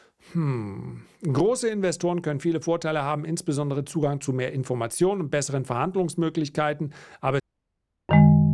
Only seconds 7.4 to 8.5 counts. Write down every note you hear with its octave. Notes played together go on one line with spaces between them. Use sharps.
F#2 D#3 G#3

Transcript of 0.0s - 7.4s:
Hm. Große Investoren können viele Vorteile haben, insbesondere Zugang zu mehr Informationen und besseren Verhandlungsmöglichkeiten, aber